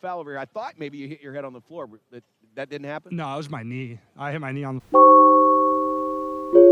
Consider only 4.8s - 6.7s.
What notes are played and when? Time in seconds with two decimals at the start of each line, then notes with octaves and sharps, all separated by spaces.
4.92 D#4 G4 C5 G5 C#6
6.53 F4 G#4 C#5